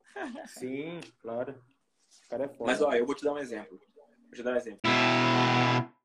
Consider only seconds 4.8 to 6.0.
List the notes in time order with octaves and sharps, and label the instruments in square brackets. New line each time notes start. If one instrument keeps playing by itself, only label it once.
[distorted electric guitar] B2 E4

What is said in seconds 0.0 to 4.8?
Sim, claro. O cara é foda. Mas, ó, eu vou te dar um exemplo. Vou te dar um exemplo.